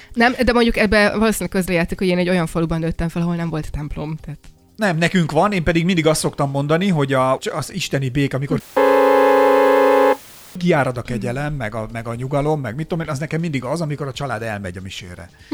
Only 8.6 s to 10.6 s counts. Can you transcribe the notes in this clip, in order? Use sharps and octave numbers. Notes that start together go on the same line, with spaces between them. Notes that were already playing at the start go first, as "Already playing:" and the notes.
C#4 G#4 A4 B4 C5